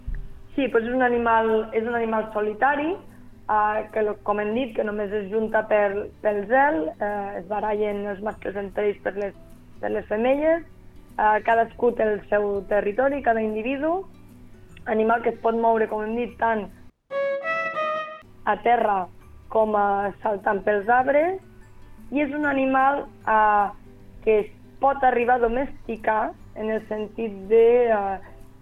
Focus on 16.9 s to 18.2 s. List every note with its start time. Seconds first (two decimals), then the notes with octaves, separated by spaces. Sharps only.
17.12 C#5
17.44 E5
17.76 D#5